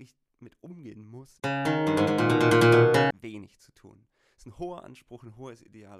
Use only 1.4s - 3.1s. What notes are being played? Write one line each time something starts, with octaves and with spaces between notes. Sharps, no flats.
C#3
D#3
G2
G#2
G#2
A#2
B2
A#2
A#2
A#2
B2
C#3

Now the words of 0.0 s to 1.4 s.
ich mit umgehen muss,